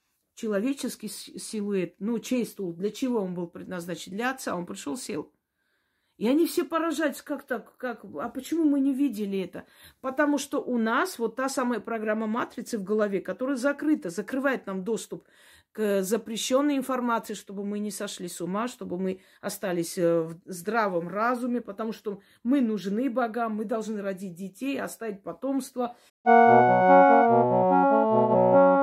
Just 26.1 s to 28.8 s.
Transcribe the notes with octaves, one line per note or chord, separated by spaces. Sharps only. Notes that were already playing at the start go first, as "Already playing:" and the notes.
A#3 F#5
B2
F#3
C#4
A#3
B2
F#3
C#4
A3
B2
F#3
C#4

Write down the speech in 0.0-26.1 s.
Человеческий силуэт. Ну, чей стул? Для чего он был предназначен? Для отца. Он пришел, сел. И они все поражаются, как так, как, а почему мы не видели это? Потому что у нас вот та самая программа матрицы в голове, которая закрыта, закрывает нам доступ к запрещенной информации, чтобы мы не сошли с ума, чтобы мы остались э, в здравом разуме, потому что мы нужны богам, мы должны родить детей, оставить потомство,